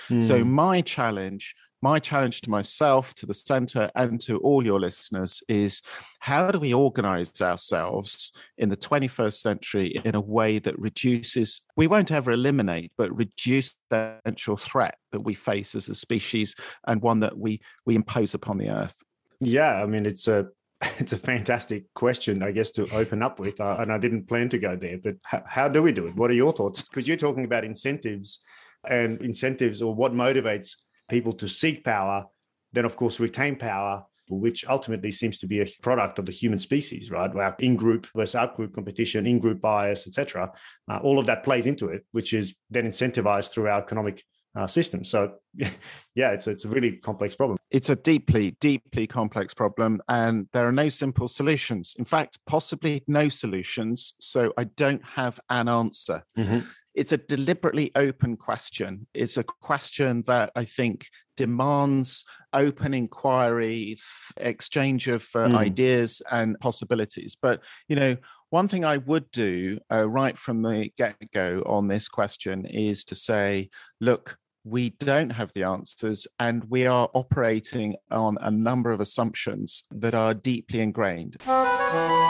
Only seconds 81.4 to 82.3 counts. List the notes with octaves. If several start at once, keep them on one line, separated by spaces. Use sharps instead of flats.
C4
B4
C#5
E3
B5